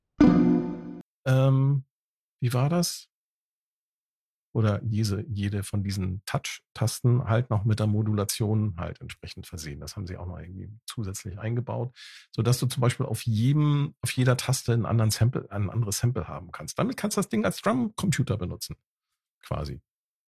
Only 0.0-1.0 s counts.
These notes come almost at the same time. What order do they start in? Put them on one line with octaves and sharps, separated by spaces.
D4 B3 F3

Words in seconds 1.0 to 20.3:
ähm, wie war das? Oder jede, jede von diesen Touch-Tasten halt noch mit der Modulation halt entsprechend versehen. Das haben sie auch noch irgendwie zusätzlich eingebaut, so dass du zum Beispiel auf jedem, auf jeder Taste einen anderen Sample, ein anderes Sample haben kannst. Damit kannst du das Ding als Drum-Computer benutzen. Quasi.